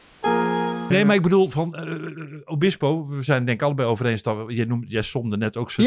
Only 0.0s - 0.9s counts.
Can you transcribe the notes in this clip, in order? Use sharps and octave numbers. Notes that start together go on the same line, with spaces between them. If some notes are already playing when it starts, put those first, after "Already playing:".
F3 A#3 G#4 A#4 G#5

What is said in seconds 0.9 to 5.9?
nee, maar ik bedoel van eh, Obispo. We zijn denk ik allebei over eens dat we, jij, jij somde net ook zijn,